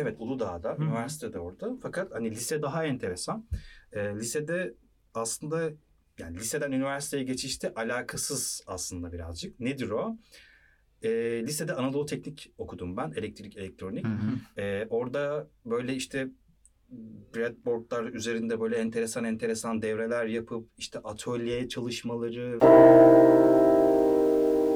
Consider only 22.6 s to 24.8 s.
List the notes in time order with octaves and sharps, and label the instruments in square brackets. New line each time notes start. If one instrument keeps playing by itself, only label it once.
[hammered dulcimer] C3 D#3 E4